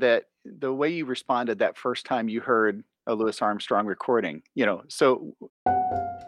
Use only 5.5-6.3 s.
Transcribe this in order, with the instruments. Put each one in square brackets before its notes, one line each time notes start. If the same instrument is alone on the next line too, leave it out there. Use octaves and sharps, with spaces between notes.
[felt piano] F#5
F5